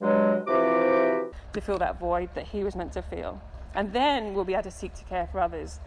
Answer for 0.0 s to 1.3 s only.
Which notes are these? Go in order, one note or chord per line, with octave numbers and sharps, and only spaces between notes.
G2 F#3 G#3
C3 E3 F3 F#4 G4 D6